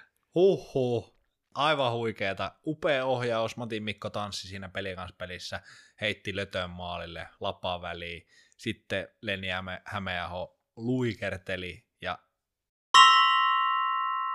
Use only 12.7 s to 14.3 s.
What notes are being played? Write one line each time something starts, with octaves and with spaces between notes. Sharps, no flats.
C6 C#6 E6 A#6 B6 F7